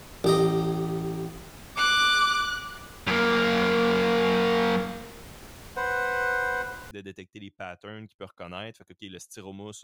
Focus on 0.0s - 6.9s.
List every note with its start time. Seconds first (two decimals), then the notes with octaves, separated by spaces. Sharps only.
0.24 A1 G4 D#5
1.78 D6 F#6
3.07 F#2 A#3
5.76 B4 C5 F#5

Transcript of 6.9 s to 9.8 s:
de détecter les patterns qu'ils peuvent reconnaître. Fait que, OK, le styromousse